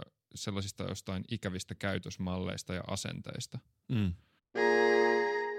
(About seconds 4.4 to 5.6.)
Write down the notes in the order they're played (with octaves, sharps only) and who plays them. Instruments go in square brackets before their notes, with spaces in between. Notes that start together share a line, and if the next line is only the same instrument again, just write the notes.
[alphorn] A#2 [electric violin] G#4 A#5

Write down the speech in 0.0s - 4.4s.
sellaisista jostain ikävistä käytösmalleista ja asenteista. Mm.